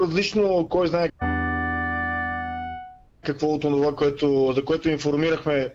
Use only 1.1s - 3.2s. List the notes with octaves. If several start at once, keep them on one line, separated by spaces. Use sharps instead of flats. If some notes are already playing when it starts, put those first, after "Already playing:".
E2 G3 B3 D4 D5 F#5